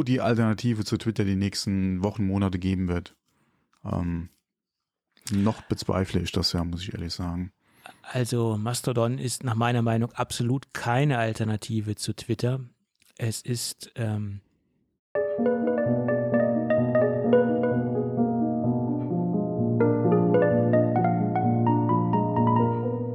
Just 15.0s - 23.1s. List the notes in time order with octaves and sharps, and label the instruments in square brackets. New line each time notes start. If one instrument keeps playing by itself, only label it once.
[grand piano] G#4 [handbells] D5
[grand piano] A#3
[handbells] B4
[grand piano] D#4
[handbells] B4
D5
[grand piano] B2
[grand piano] G#4 [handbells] D5
[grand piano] A#3 [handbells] D5
[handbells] D#5
[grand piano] D#4
[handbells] D#5
[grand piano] B2
[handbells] D#5
[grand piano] G#4 [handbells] D5
[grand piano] A#3
[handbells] B4
[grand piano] D#4
[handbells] B4
[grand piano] B2
G#4
A#3
D#4
B2
D4
F3
G#3
A#2
[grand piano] D4 [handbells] A#4
[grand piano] F3
[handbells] G#4
[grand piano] G#3
[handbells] B4
D5
[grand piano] A#2
[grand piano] D4 [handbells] D#5
[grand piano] F3 [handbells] F#5
[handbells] F5
[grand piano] G#3
[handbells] F#5
[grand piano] A#2
[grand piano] D4 [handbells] A#5
[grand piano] F3 [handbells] B5
[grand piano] G#3 [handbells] A#5
[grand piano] A#2 [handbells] A#5
[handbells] B5
[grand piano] A#4 [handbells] A#5
[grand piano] B3